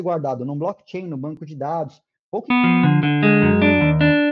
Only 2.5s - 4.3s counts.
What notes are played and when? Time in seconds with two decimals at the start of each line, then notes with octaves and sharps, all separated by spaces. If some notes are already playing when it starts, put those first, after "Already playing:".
Already playing: B3
2.64 F3
2.83 D3
3.03 D3
3.23 G#3
3.42 F#2
3.62 D4
3.81 D#2
4.01 D4